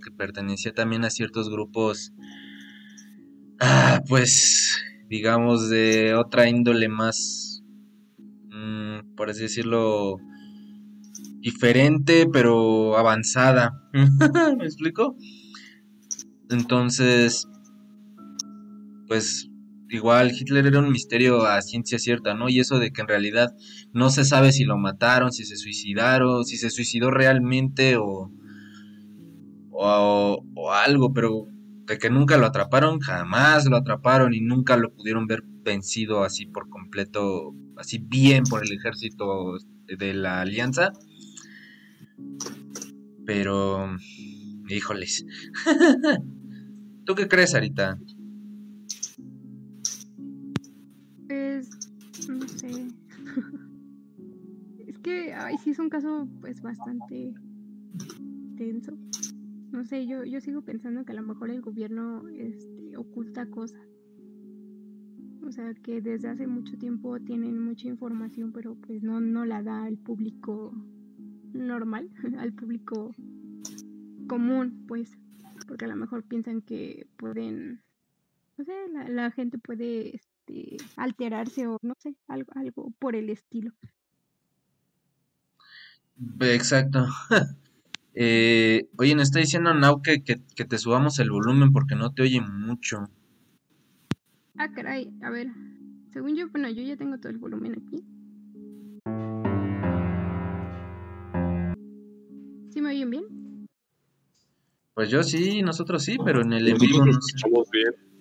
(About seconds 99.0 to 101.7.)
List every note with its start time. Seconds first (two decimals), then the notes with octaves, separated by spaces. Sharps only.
99.06 A2
99.45 G2
99.83 F2
101.34 F2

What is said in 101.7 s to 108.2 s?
¿Sí me oyen bien? Pues yo sí, nosotros sí, pero en el en vivo no escuchamos bien,